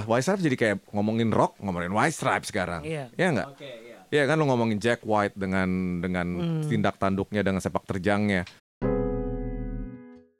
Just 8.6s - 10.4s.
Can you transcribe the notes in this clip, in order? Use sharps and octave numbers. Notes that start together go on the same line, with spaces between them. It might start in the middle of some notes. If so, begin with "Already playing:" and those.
D#1 B2 G3 B3 C4 G#4 B4